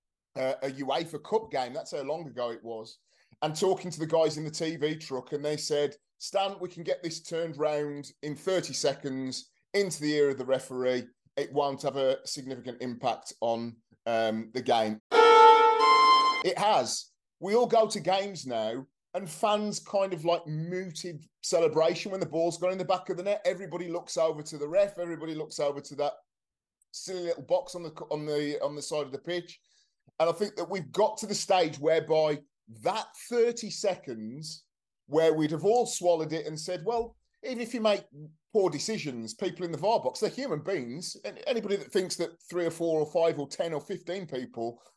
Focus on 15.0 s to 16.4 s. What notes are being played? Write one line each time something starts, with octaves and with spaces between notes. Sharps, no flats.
A4 A#4
C6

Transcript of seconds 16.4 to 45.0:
It has. We all go to games now." And fans kind of like muted celebration when the ball's gone in the back of the net. Everybody looks over to the ref. Everybody looks over to that silly little box on the on the on the side of the pitch. And I think that we've got to the stage whereby that 30 seconds where we'd have all swallowed it and said, well, even if you make poor decisions, people in the VAR box, they're human beings. And anybody that thinks that three or four or five or 10 or 15 people